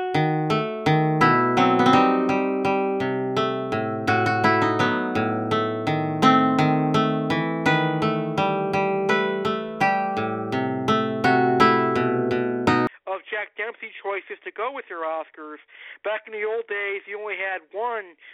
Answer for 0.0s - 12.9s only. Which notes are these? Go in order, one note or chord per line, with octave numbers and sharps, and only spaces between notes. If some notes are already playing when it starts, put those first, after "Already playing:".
Already playing: F#4
D#3
A3
D#3
B2 E4
F#3 C4
B3
C4
G3 D#4
G3
G3
C3
A3
A2
A2 F#4
F#4
A3 E4
D#4
F#3 B3
A2
A3
D#3
A3 C4
D#3
A3
E3
D#3 B4
A3
G3
G3
A3 B4
A3
G3 G4
A2
C3
A3
C3 F#4
A3 E4
B2
B2
B2 D#4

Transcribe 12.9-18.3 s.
of Jack Dempsey choices to go with your Oscars. Back in the old days, you only had one